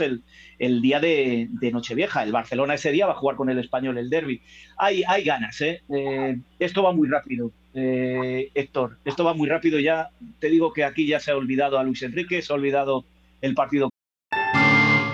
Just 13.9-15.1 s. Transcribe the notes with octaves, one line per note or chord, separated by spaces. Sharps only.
G4 A5 A6
A2 D3 C#4 D6 F6 C7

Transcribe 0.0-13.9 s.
el, el día de, Nochevieja. El Barcelona ese día va a jugar con el español el derby. Hay, hay ganas, ¿eh? ¿eh? esto va muy rápido. Héctor, esto va muy rápido ya. Te digo que aquí ya se ha olvidado a Luis Enrique, se ha olvidado el partido